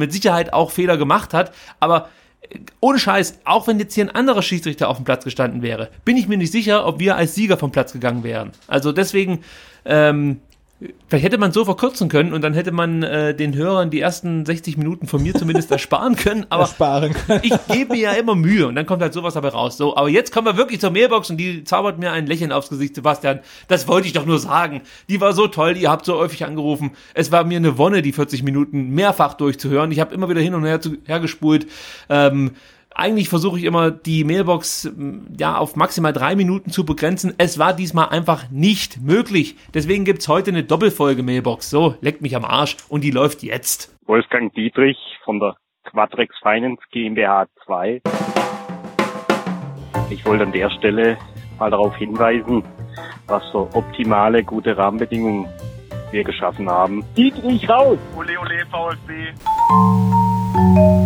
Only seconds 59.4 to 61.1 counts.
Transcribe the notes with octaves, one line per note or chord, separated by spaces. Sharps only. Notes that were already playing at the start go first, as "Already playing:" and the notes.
A5
A#5
A2 F#3 C6
A#5
F#2 F#3 A5
D#5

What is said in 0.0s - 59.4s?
mit Sicherheit auch Fehler gemacht hat. Aber äh, ohne Scheiß, auch wenn jetzt hier ein anderer Schiedsrichter auf dem Platz gestanden wäre, bin ich mir nicht sicher, ob wir als Sieger vom Platz gegangen wären. Also deswegen, ähm, Vielleicht hätte man so verkürzen können und dann hätte man äh, den Hörern die ersten 60 Minuten von mir zumindest ersparen können. Aber ersparen können. ich gebe mir ja immer Mühe und dann kommt halt sowas dabei raus. So, aber jetzt kommen wir wirklich zur Mailbox und die zaubert mir ein Lächeln aufs Gesicht, Sebastian. Das wollte ich doch nur sagen. Die war so toll, ihr habt so häufig angerufen. Es war mir eine Wonne, die 40 Minuten mehrfach durchzuhören. Ich habe immer wieder hin und her, zu, her gespult. Ähm, eigentlich versuche ich immer die Mailbox ja auf maximal drei Minuten zu begrenzen. Es war diesmal einfach nicht möglich. Deswegen gibt's heute eine Doppelfolge Mailbox. So, leckt mich am Arsch und die läuft jetzt. Wolfgang Dietrich von der Quadrex Finance GmbH 2. Ich wollte an der Stelle mal darauf hinweisen, was für optimale, gute Rahmenbedingungen wir geschaffen haben. Dietrich raus! Ole Ole VfB!